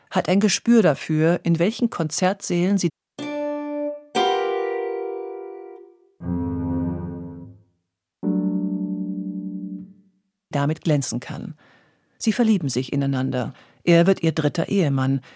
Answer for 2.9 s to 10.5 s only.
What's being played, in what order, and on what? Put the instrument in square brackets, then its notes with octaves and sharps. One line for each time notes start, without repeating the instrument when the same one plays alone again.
[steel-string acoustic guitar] D4 D5
F4 G4 A#4 B4 F#5
[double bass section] G#1 F2
[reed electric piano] F#3 G3 A3 D4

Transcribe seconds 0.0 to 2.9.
hat ein Gespür dafür, in welchen Konzertsälen sie